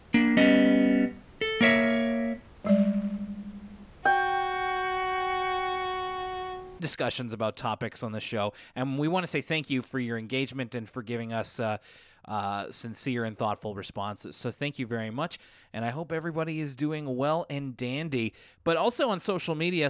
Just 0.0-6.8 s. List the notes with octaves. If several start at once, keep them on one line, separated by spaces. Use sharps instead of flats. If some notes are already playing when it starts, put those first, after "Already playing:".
A#3 D4
G3 B3 C#4 D#5
A4
A#3 A#4 C#5 E5
G3 G#3 D5
F#4 G5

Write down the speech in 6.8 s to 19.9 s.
discussions about topics on the show, and we want to say thank you for your engagement and for giving us. Uh, sincere and thoughtful responses. So thank you very much, and I hope everybody is doing well and dandy. But also on social media,